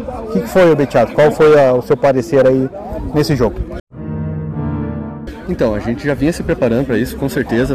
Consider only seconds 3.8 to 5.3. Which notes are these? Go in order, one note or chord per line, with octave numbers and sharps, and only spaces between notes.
F#1 D2 D#3
E2 A#2 D3 E3 A3 A#3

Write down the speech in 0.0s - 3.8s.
O que, que foi, Bechato? Qual foi a, o seu parecer aí nesse jogo?